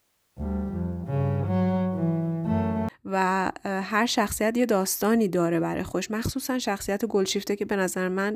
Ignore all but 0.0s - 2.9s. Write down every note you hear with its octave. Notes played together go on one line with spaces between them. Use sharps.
D2 G3
F2
G2 C#3
F#3
E3
F#2 A3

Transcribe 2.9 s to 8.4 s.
و هر شخصیت یه داستانی داره برای خوش مخصوصا شخصیت گلشیفته که به نظر من